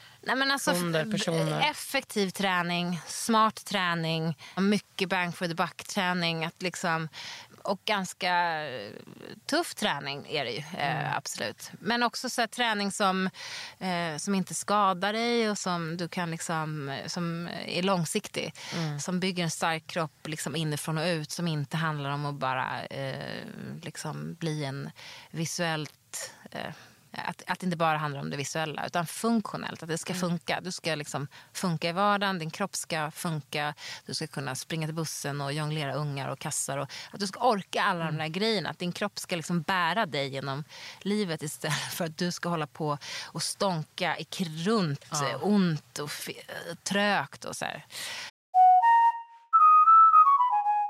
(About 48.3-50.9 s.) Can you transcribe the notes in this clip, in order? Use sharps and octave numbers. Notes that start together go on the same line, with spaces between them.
F#5
A#5
E6
D#6
E6
D#6
C#6
B5
G#5
G#5